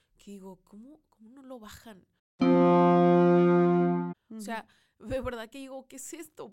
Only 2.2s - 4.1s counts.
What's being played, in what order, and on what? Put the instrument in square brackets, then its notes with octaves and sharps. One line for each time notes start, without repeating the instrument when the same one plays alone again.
[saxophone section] F3 [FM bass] C4